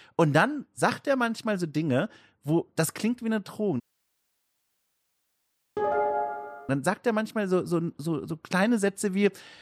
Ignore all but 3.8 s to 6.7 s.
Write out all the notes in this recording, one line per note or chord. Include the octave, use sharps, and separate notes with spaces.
G#4
D5
F5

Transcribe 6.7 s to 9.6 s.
Dann sagt er manchmal so, so, so, so kleine Sätze wie,